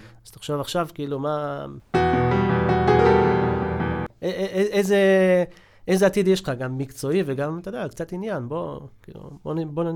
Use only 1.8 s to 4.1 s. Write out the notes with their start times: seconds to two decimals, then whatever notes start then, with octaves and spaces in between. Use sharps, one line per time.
1.94 E2 F#4
2.13 B2
2.31 G3
2.49 E2
2.69 E2 F#4
2.87 E2 F#4 G#4
2.99 A#4
3.05 G3 G4 A4
3.25 E2
3.43 E2
3.62 E2
3.80 E2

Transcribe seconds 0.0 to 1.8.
אז תחשוב עכשיו, כאילו, מה...